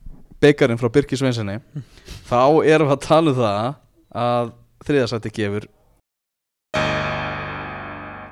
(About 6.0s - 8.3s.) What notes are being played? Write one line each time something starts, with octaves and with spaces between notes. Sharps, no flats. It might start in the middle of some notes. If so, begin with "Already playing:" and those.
G1 D2 D#5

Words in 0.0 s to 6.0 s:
byggarinn frá Birki Sveinsinni þá erum við að tala um það að þriðja sæti gefur